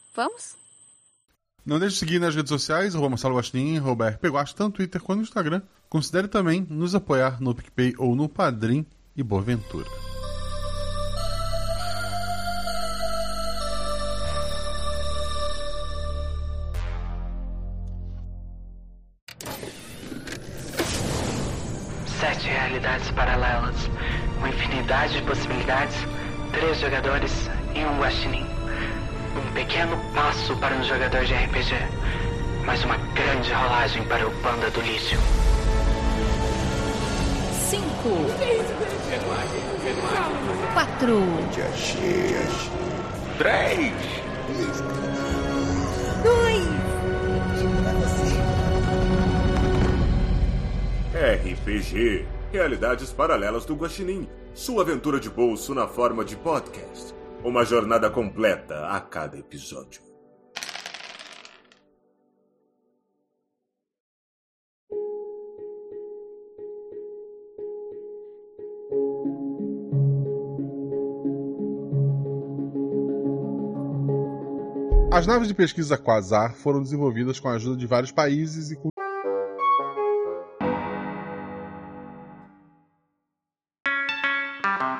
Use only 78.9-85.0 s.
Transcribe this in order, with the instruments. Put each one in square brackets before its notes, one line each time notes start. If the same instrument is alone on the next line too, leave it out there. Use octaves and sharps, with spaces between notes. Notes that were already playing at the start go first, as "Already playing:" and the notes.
[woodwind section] G4
G2
C#6
C#3
G#4
F2
[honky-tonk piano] G1 E2 D3 B3 A#5
[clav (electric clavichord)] C#4
A5
C#4
G3
C3